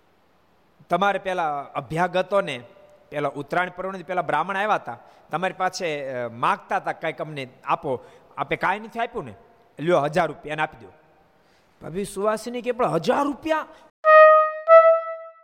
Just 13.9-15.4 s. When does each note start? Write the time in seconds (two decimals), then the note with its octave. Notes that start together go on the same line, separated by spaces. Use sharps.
14.06 D#5
14.69 E5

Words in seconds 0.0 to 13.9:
તમારે પેલા અભ્યાગતોને, પેલા ઉત્તરાયણ પર્વને પેલા બ્રાહ્મણ આવ્યા હતા, તમારી પાસે માગતા હતા કંઈક અમને આપો. આપે કાંઈ નથી આપ્યું ને? લ્યો હજાર રૂપિયા આપી દો. ભાભી, સુવાસીની કે પણ હજાર રૂપિયા?